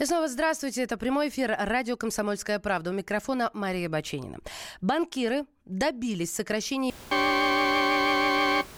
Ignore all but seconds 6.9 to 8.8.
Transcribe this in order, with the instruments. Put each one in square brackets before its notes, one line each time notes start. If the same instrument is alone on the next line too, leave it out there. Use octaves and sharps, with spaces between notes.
[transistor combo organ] D4 G4 C#5 G5 C6 C#6